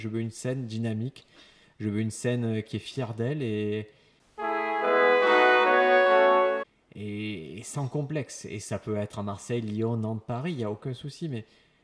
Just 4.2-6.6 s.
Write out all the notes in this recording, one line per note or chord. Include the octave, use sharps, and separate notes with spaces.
A3 E4 G#4
G#3 B3 E4 B4
A3 D#4 F#4
B3 F#4 C#5
A3 C#4 F#4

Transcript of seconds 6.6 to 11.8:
et, sans complexe. Et ça peut être à Marseille, Lyon, Nantes, Paris, il n'y a aucun souci. Mais